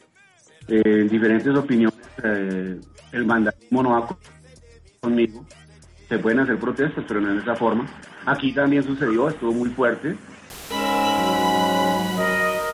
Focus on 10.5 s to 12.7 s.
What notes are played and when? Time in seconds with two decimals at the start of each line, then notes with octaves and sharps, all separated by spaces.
10.71 G#2 G#3 C#4 A#4 B5 E6
11.18 F#3
12.17 A#4 D#5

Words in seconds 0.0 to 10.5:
eh, en diferentes opiniones, eh, el mandatismo no va conmigo. Se pueden hacer protestas, pero no en esa forma. Aquí también sucedió, estuvo muy fuerte,